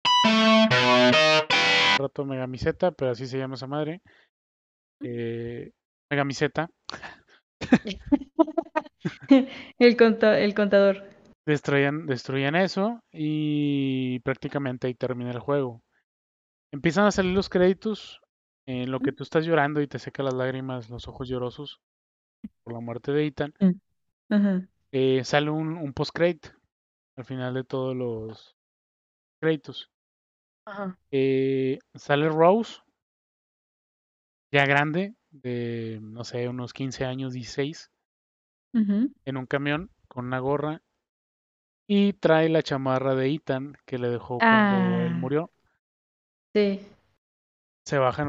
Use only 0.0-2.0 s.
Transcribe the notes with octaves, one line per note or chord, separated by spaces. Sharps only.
B5
A3
B2
A#4 D#5
B4 G5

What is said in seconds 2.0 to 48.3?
rato Megamiseta, pero así se llama esa madre. Eh, Megamiseta. El, conta- el contador. Destruían, destruían eso y prácticamente ahí termina el juego. Empiezan a salir los créditos en lo que tú estás llorando y te seca las lágrimas, los ojos llorosos por la muerte de Ethan. Eh, sale un, un post-credit al final de todos los créditos. Eh, sale Rose, ya grande, de no sé, unos 15 años, 16, Ujú. en un camión con una gorra y trae la chamarra de Ethan que le dejó cuando él Ah. murió. Sí. Se baja en